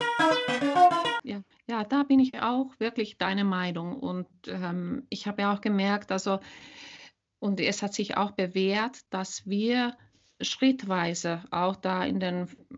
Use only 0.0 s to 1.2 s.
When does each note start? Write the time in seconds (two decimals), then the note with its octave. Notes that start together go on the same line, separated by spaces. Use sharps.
0.01 A#4
0.19 D#4
0.31 B4
0.48 A#3
0.61 C#4
0.75 F4
0.91 E4
1.05 A#4